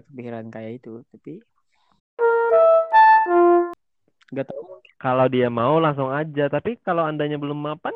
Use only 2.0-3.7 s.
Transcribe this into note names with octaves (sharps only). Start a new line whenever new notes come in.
A#4
E5
A5
F4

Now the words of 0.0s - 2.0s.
kepikiran kayak itu tapi